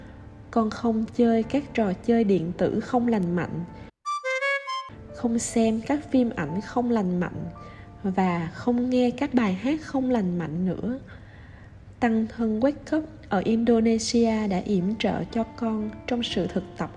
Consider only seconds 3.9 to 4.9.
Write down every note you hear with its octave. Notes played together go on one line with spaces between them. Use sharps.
D6
C5
C#5
C6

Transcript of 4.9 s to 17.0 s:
không xem các phim ảnh không lành mạnh, và không nghe các bài hát không lành mạnh nữa. Tăng thân wake up ở indonesia đã yểm trợ cho con trong sự thực tập